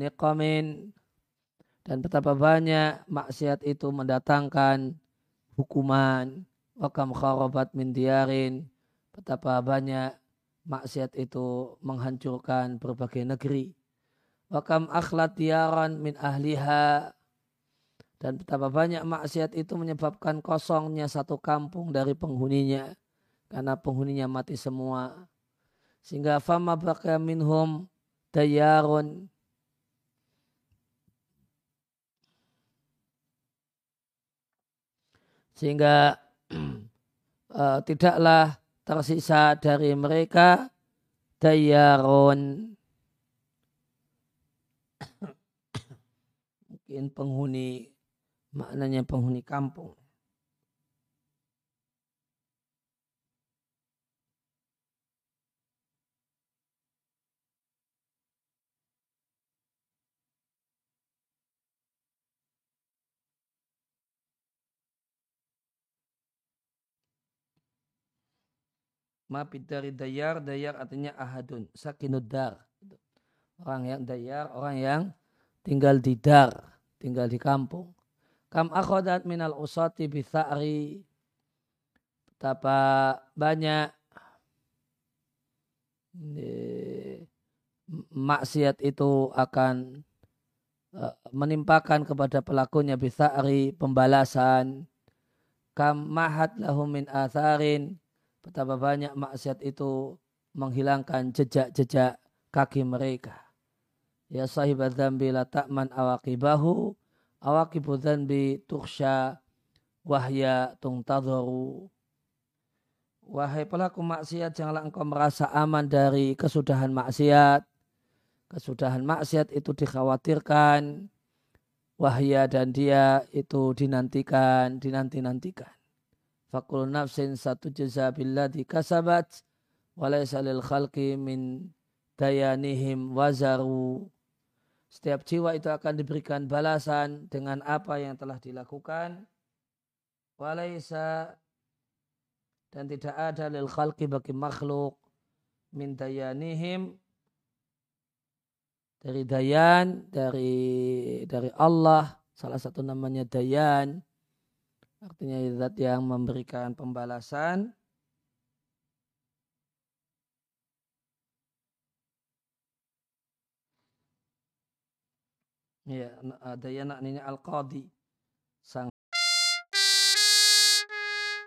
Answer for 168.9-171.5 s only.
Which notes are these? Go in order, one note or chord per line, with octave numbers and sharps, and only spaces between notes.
F5
G4
G#4
G#4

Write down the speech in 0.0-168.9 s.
niqamin. Dan betapa banyak maksiat itu mendatangkan hukuman. Wakam kharabat min diarin. Betapa banyak maksiat itu menghancurkan berbagai negeri. Wakam akhlat diaran min ahliha. Dan betapa banyak maksiat itu menyebabkan kosongnya satu kampung dari penghuninya. Karena penghuninya mati semua. Sehingga fama baka minhum dayarun sehingga uh, tidaklah tersisa dari mereka dayarun mungkin penghuni maknanya penghuni kampung. Ma dari dayar dayar artinya ahadun sakinud dar. Orang yang dayar orang yang tinggal di dar tinggal di kampung kam akhodat minal usati bitha'ri. Betapa banyak maksiat itu akan e, menimpakan kepada pelakunya bisa'ri pembalasan. Kam mahat lahum min atharin. Betapa banyak maksiat itu menghilangkan jejak-jejak kaki mereka. Ya sahibat dzambi la ta'man awaqibahu awaqibu dzambi tukhsha wahya tungtadharu. Wahai pelaku maksiat janganlah engkau merasa aman dari kesudahan maksiat. Kesudahan maksiat itu dikhawatirkan. Wahya dan dia itu dinantikan, dinanti-nantikan. Fakul nafsin satu jaza di kasabat walaysa lil khalqi min dayanihim wazaru. Setiap jiwa itu akan diberikan balasan dengan apa yang telah dilakukan. Walaysa dan tidak ada lil khalqi bagi makhluk min dayanihim. Dari dayan dari dari Allah salah satu namanya dayan. Artinya zat yang memberikan pembalasan ya ada yang ini al qadi sang